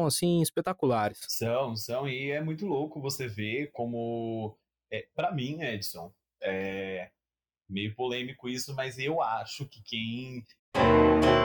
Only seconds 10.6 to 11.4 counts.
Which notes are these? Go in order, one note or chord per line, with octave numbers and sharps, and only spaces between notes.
D#2 B2 D#3 F#3 C4 E4
B2 F#3 C4 E4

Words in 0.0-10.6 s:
assim espetaculares. São, são, e é muito louco você ver como. É, para mim, Edson, é meio polêmico isso, mas eu acho que quem